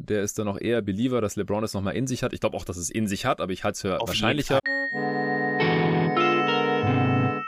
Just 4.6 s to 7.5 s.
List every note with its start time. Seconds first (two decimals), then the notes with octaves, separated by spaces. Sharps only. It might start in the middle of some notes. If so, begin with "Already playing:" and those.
4.66 C#4 A#6
4.93 D3 G#3 B3
5.60 E3 F#4 A4 C#7
6.17 F4 E6 E7
6.48 A#4
6.83 G#2 C3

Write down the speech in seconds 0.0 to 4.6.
Der ist dann noch eher Believer, dass LeBron es nochmal in sich hat. Ich glaube auch, dass es in sich hat, aber ich halte es für Auf wahrscheinlicher.